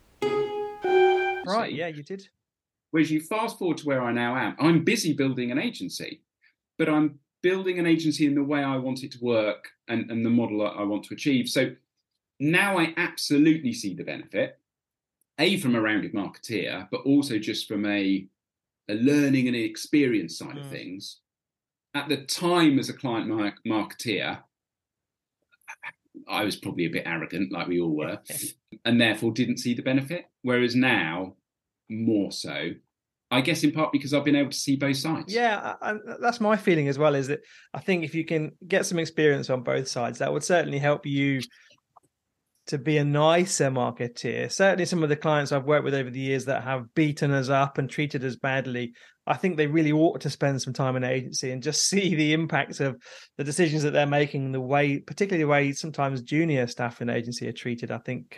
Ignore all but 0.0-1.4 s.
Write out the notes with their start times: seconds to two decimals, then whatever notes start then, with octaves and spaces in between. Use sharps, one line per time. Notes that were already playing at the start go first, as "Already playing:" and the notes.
0.22 G#4
0.84 F#4 G5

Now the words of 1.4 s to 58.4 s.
That's right. Yeah, you did. Whereas you fast forward to where I now am, I'm busy building an agency, but I'm building an agency in the way I want it to work and, and the model I want to achieve. So now I absolutely see the benefit, A, from a rounded marketeer, but also just from a a learning and an experience side mm. of things. At the time, as a client mar- marketeer, I was probably a bit arrogant, like we all were, and therefore didn't see the benefit. Whereas now, more so, I guess in part because I've been able to see both sides. Yeah, I, that's my feeling as well. Is that I think if you can get some experience on both sides, that would certainly help you to be a nicer marketeer. Certainly, some of the clients I've worked with over the years that have beaten us up and treated us badly, I think they really ought to spend some time in agency and just see the impact of the decisions that they're making, the way, particularly the way sometimes junior staff in agency are treated. I think